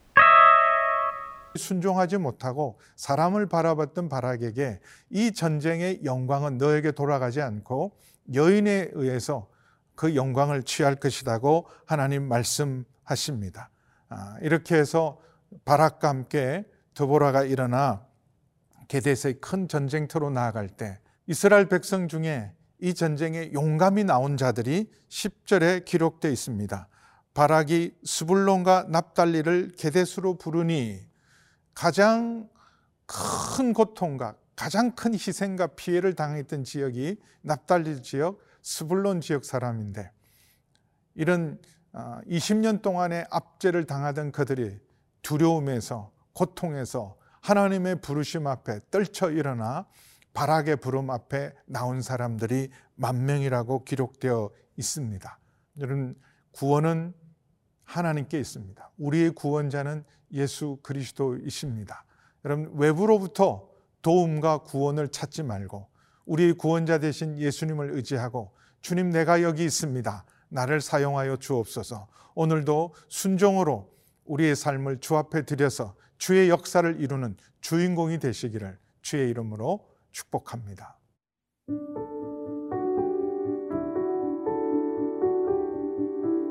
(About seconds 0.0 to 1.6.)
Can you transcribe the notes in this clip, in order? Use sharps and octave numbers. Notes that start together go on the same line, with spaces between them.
C#5 D#5 E5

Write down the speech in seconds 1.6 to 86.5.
순종하지 못하고 사람을 바라봤던 바락에게 이 전쟁의 영광은 너에게 돌아가지 않고 여인에 의해서 그 영광을 취할 것이라고 하나님 말씀하십니다. 아, 이렇게 해서 바락과 함께 드보라가 일어나 게데스의 큰 전쟁터로 나아갈 때 이스라엘 백성 중에 이 전쟁에 용감히 나온 자들이 10절에 기록되어 있습니다. 바락이 스불론과 납달리를 게데스로 부르니 가장 큰 고통과 가장 큰 희생과 피해를 당했던 지역이 납달리 지역, 스불론 지역 사람인데 이런 20년 어, 동안의 압제를 당하던 그들이 두려움에서 고통에서 하나님의 부르심 앞에 떨쳐 일어나 바락의 부름 앞에 나온 사람들이 만 명이라고 기록되어 있습니다. 여러분 구원은 하나님께 있습니다. 우리의 구원자는 예수 그리스도이십니다. 여러분 외부로부터 도움과 구원을 찾지 말고 우리의 구원자 되신 예수님을 의지하고 주님 내가 여기 있습니다. 나를 사용하여 주옵소서. 오늘도 순종으로 우리의 삶을 주 앞에 드려서 주의 역사를 이루는 주인공이 되시기를 주의 이름으로 축복합니다.